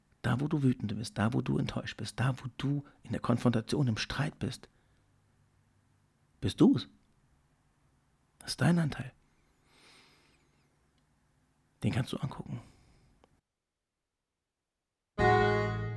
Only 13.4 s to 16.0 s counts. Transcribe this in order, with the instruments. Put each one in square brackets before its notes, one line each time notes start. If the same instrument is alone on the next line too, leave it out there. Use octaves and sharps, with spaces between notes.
[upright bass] A1 [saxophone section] G#3 F#4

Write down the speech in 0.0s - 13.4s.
da wo du wütend bist, da wo du enttäuscht bist, da wo du in der Konfrontation, im Streit bist, bist du es. Das ist dein Anteil. Den kannst du angucken.